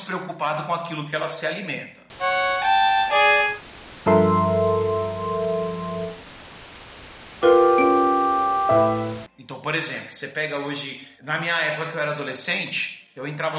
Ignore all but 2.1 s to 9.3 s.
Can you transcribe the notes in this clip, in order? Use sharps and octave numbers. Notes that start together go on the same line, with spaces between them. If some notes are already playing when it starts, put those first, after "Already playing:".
C#5 F#5
G5 A5
G#4 D5
G2 F3 A4 A#4 E5 C6
F4 G4 A#4 B4
C#4 F4 D7
A2 B4 E5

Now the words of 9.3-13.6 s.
Então, por exemplo, você pega hoje, na minha época que eu era adolescente, eu entrava